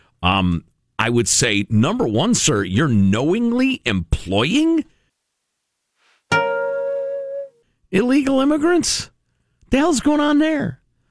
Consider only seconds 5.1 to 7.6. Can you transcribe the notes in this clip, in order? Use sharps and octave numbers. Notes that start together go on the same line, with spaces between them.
A#4 C#5